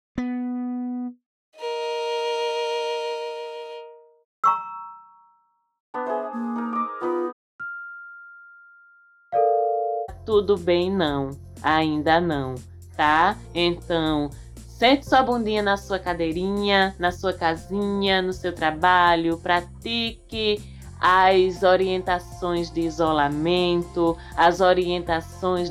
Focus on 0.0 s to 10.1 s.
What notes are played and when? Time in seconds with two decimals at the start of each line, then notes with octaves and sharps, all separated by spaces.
0.18 B3
1.59 A#4 D#5
4.44 A#5 C#6 E6
5.94 B3 D4
6.06 G#4 C5 E5
6.33 A#3
6.56 D#4 A#4
6.73 D#5 D6
7.01 B3 D#4 F4 B5
7.60 F6
9.32 A4 A#4 D5 F5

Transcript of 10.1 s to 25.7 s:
tudo bem, não, ainda não, tá? Então, Sente sua bundinha na sua cadeirinha, na sua casinha, no seu trabalho, pratique as orientações de isolamento, as orientações